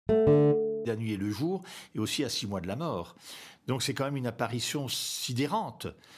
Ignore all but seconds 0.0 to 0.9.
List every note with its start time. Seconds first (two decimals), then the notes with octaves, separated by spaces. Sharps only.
0.09 A3
0.27 D3